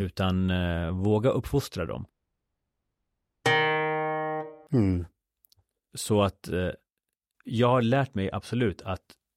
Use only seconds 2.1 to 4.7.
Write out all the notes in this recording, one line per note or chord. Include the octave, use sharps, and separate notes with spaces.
D#3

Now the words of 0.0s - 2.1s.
utan eh, våga uppfostra dem.